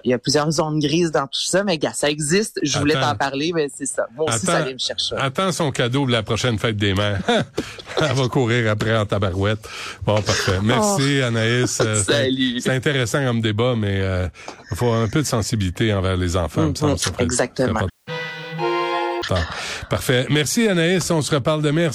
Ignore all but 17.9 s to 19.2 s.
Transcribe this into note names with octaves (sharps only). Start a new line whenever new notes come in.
D#3 B4
F4 A#4 C5 G#5 A#5 C6